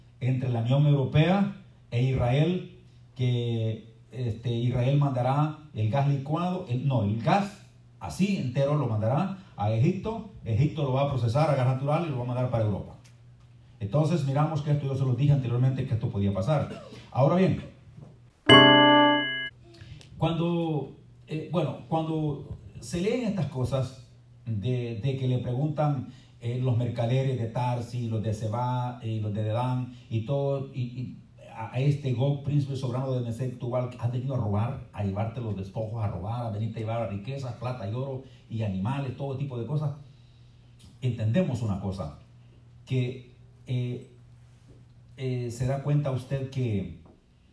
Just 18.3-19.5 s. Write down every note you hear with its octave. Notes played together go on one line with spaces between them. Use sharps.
C3 G#3 D4 C#6 G#6 C7 F#7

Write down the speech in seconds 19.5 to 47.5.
cuando, eh, bueno, cuando se leen estas cosas, de, que le preguntan eh, los mercaderes de Tarsi, los de Seba y los de Dedán y todo, y, a este Gog, príncipe soberano de Mesec Tubal, que has venido a robar, a llevarte los despojos, a robar, a venirte a llevar riquezas, plata y oro y animales, todo tipo de cosas. Entendemos una cosa, que eh, eh, se da cuenta usted que